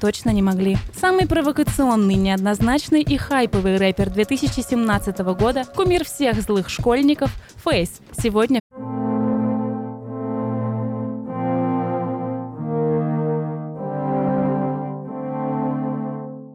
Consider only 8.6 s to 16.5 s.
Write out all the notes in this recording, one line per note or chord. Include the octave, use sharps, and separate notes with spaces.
A#2 A3 C4
A#2 A3 C4
A#2 F3 C4
D#3 A#3
D3 G3 C4
D3 A3 C4